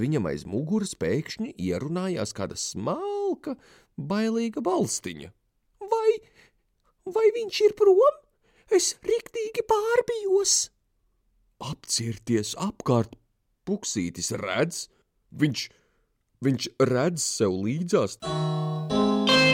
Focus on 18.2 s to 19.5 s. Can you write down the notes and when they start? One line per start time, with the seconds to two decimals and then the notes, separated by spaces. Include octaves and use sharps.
18.22 D#3 F#4 E5
18.90 C3 G#3 C4
19.29 D#2 A2 C4 C5